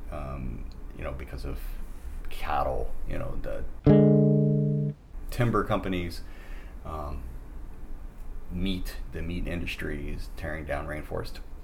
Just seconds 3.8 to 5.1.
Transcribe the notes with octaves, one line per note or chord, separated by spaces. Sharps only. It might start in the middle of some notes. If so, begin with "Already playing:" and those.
D3 G#3